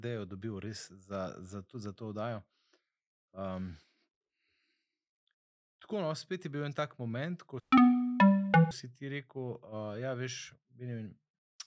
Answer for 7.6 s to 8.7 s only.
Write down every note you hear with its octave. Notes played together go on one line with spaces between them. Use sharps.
C4
B3
G3
E3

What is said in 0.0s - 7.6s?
idejo dobil res za, za, tudi za to oddajo. Um, tako, no, spet je bil en tak moment, ko